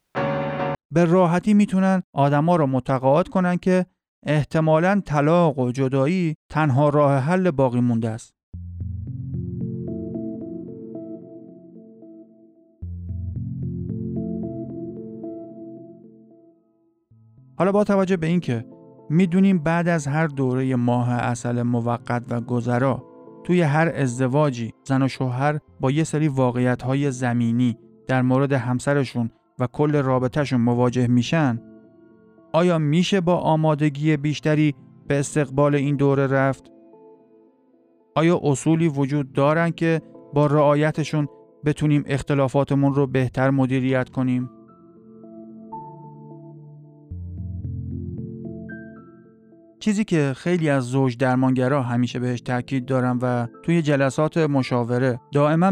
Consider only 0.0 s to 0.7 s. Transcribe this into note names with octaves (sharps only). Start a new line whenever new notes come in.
E1 D2 D3 A#3 C#4
D3 A#3 C#4